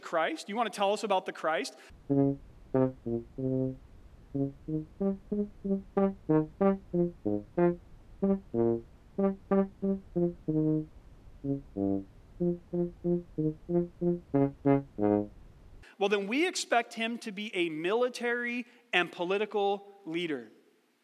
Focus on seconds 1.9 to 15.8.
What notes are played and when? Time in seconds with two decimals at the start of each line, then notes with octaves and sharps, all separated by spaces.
2.09 C#3
2.74 C3
3.06 A#2
3.38 C3
4.35 C#3
4.68 D#3
5.00 G3
5.31 G#3
5.65 G3
5.97 G3
6.29 D#3
6.61 G3
6.94 F3
7.26 G#2
7.58 F3
8.22 G3
8.54 A#2
9.18 G3
9.51 G3
9.83 G3
10.16 F3
10.48 D#3
11.44 C#3
11.76 G2
12.40 F3
12.73 F3
13.05 F3
13.38 D#3
13.69 F3
14.02 F3
14.34 C#3
14.66 C#3
14.99 G#2